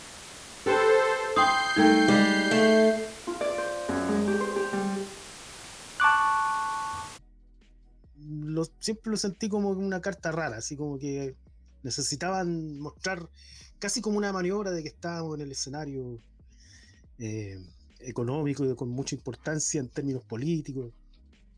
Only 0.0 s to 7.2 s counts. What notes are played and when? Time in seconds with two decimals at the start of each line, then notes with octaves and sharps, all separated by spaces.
0.66 G4 A4 B4 C5
1.36 E4 G5 C6 D#6 G6 C7
1.76 G3 A3 D#4 A#4 G5
2.08 G3 G#3
2.51 A3
3.27 F4
3.41 D5
3.58 C5
3.89 F#2
4.08 G#3
4.27 G4
4.40 C5
4.56 G4
4.73 G3
6.00 A5 C#6 D6 F#6